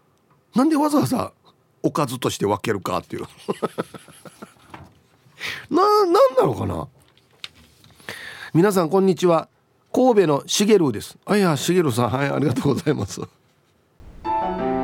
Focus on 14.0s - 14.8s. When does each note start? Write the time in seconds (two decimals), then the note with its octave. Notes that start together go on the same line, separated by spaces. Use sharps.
14.25 E4 A5
14.42 F#3 F#5
14.58 C3 G4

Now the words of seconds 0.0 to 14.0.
なんでわざわざおかずとして分けるかっていう。ななんなのかな？皆さんこんにちは。神戸のしげるです。あいやしげるさんはいありがとうございます。